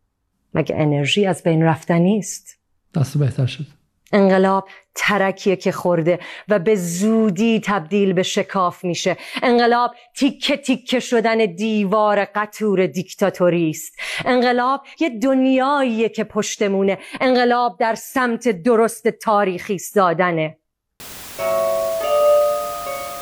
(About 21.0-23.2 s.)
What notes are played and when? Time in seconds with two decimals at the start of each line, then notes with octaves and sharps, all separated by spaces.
21.39 A#2 F#3 C#5 E5
22.00 A4 D5 F5 D#6
22.86 C#5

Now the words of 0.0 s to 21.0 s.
مگه انرژی از بین رفتن نیست؟ دست بهتر شد. انقلاب ترکیه که خورده و به زودی تبدیل به شکاف میشه. انقلاب تیکه تیکه شدن دیوار قطور دیکتاتوری است انقلاب یه دنیاییه که پشتمونه. انقلاب در سمت درست تاریخی ایستادنه